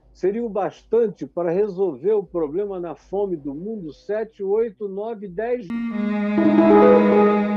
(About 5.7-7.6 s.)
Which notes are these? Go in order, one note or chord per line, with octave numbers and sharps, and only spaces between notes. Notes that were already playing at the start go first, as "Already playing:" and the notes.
Already playing: A#3
G#3
E4
D#4
E4
G#4
B4
A#4
G#4